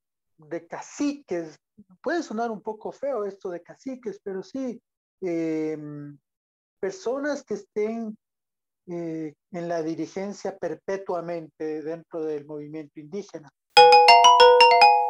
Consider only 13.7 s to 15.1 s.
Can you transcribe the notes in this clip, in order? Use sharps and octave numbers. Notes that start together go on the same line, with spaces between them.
B4 G#5
G#5
F5 A#5
B5
B4 A#5
A#5
F5
G#5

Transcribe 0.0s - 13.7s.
de caciques, puede sonar un poco feo esto de caciques, pero sí, em, personas que estén eh, en la dirigencia perpetuamente dentro del movimiento indígena.